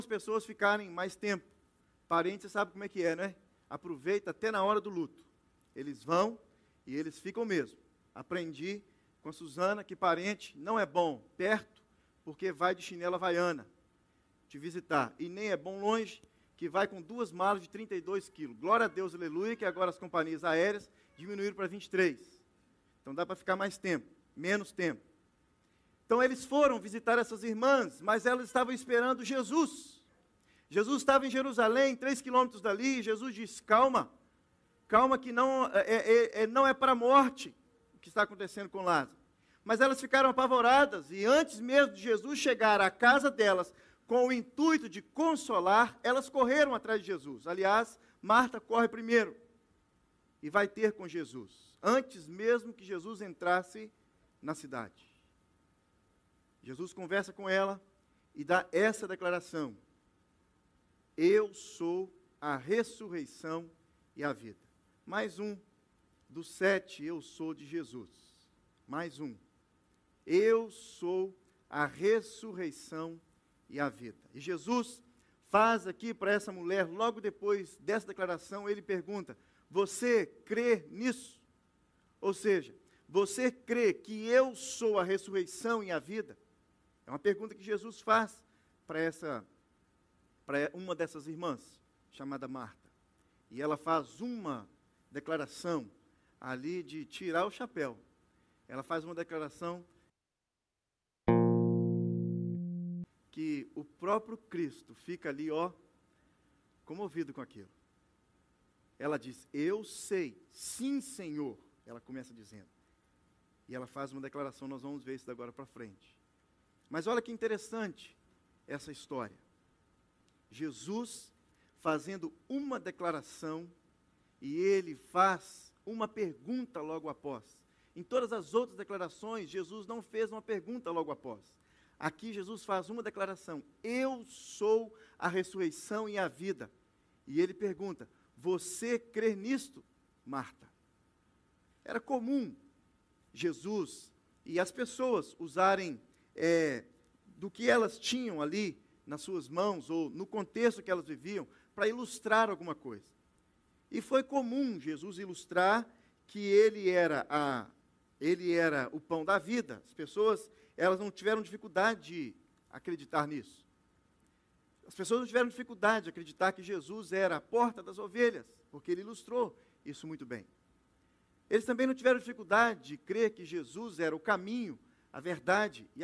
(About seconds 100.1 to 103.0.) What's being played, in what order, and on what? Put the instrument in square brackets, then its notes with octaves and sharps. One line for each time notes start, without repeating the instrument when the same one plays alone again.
[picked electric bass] A#2 [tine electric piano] F3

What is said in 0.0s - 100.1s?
as pessoas ficarem mais tempo. Parentes sabe como é que é, né? Aproveita até na hora do luto. Eles vão e eles ficam mesmo. Aprendi com a Suzana que parente não é bom perto, porque vai de chinela havaiana te visitar. E nem é bom longe, que vai com duas malas de 32 quilos. Glória a Deus, aleluia, que agora as companhias aéreas diminuíram para 23. Então dá para ficar mais tempo, menos tempo. Então eles foram visitar essas irmãs, mas elas estavam esperando Jesus. Jesus estava em Jerusalém, três quilômetros dali, e Jesus disse: calma, calma que não é, é, é não é para a morte o que está acontecendo com Lázaro. Mas elas ficaram apavoradas, e antes mesmo de Jesus chegar à casa delas, com o intuito de consolar, elas correram atrás de Jesus. Aliás, Marta corre primeiro e vai ter com Jesus, antes mesmo que Jesus entrasse na cidade. Jesus conversa com ela e dá essa declaração: Eu sou a ressurreição e a vida. Mais um dos sete, eu sou de Jesus. Mais um. Eu sou a ressurreição e a vida. E Jesus faz aqui para essa mulher, logo depois dessa declaração, ele pergunta: Você crê nisso? Ou seja, você crê que eu sou a ressurreição e a vida? É uma pergunta que Jesus faz para essa para uma dessas irmãs, chamada Marta. E ela faz uma declaração ali de tirar o chapéu. Ela faz uma declaração